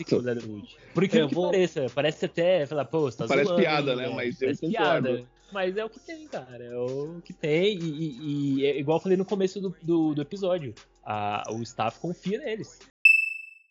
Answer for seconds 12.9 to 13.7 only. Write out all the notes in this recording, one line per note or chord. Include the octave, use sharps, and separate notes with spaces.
E7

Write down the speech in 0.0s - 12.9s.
e que o Leatherwood. Por que, que vou... pareça, parece até, falar, pô, você tá Parece zoando, piada, né? Mas eu concordo. Piada. Mas é o que tem, cara. É o que tem. E, e, e é igual eu falei no começo do, do, do episódio. A, o staff confia neles.